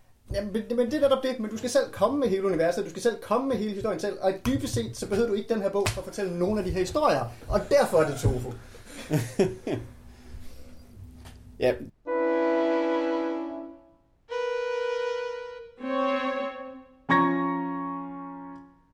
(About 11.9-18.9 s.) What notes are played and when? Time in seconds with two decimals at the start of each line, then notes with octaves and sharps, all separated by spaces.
12.07 C#4 D4 E4 B4
14.29 A#4 B4
15.82 C4 C#5
17.09 F3 C#4 A#5 C#6 G#6 A#6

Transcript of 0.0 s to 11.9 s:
Jamen, men, det er netop det, men du skal selv komme med hele universet, du skal selv komme med hele historien selv, og dybest set, så behøver du ikke den her bog for at fortælle nogle af de her historier, og derfor er det tofu. ja,